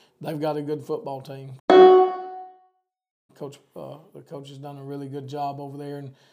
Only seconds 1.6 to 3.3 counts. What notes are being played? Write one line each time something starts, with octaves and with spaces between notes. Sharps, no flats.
F#4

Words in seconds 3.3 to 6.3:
Coach, uh, the coach has done a really good job over there, and